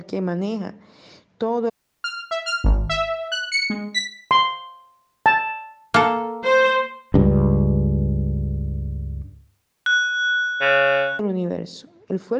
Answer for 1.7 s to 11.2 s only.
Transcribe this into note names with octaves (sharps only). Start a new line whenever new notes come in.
F6
E5
F6
G#1
E5
F#6
C#7
G#3
B6
C6
A5
A#3 A4
C5
C#2 G2
F#6
C#3